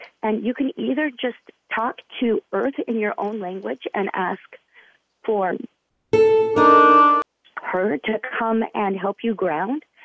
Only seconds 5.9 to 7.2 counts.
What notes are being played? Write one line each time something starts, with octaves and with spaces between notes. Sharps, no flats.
A4
D4 D#4 A#4